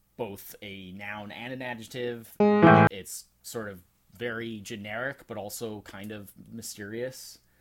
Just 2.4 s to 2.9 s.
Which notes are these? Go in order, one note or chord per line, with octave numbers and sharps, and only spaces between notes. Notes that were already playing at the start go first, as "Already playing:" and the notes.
Already playing: G#3
A2 E3